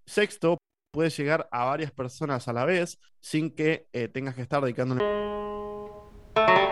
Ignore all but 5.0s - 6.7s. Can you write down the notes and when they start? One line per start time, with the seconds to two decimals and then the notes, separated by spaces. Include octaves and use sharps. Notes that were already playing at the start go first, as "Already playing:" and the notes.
Already playing: G#3
6.36 A3
6.48 F#3
6.56 G3